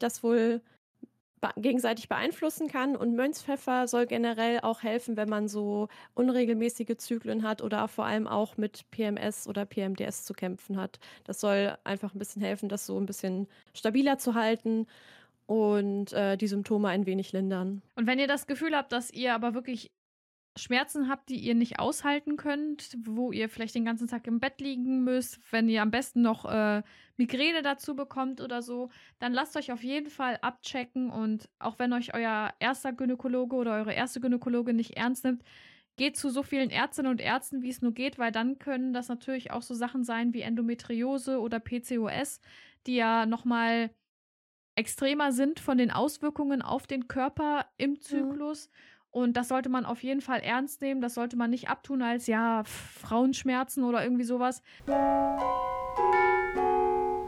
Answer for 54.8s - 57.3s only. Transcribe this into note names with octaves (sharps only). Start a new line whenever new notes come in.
C#4 C#5 D5 E5 G#5
C5 F#5 B5 C6
F#4 G4 A#4 G#5 B5
F6 A6 C#7
C4 F#4 A4 F#5 G#5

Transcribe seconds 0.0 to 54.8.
das wohl gegenseitig beeinflussen kann. Und Mönchspfeffer soll generell auch helfen, wenn man so unregelmäßige Zyklen hat oder vor allem auch mit PMS oder PMDS zu kämpfen hat. Das soll einfach ein bisschen helfen, das so ein bisschen stabiler zu halten und äh, die Symptome ein wenig lindern. Und wenn ihr das Gefühl habt, dass ihr aber wirklich Schmerzen habt, die ihr nicht aushalten könnt, wo ihr vielleicht den ganzen Tag im Bett liegen müsst, wenn ihr am besten noch äh, Migräne dazu bekommt oder so, dann lasst euch auf jeden Fall abchecken und auch wenn euch euer erster Gynäkologe oder eure erste Gynäkologe nicht ernst nimmt, geht zu so vielen Ärztinnen und Ärzten, wie es nur geht, weil dann können das natürlich auch so Sachen sein wie Endometriose oder PCOS, die ja nochmal extremer sind von den Auswirkungen auf den Körper im mhm. Zyklus. Mhm. Und das sollte man auf jeden Fall ernst nehmen. Das sollte man nicht abtun als, ja, Frauenschmerzen oder irgendwie sowas.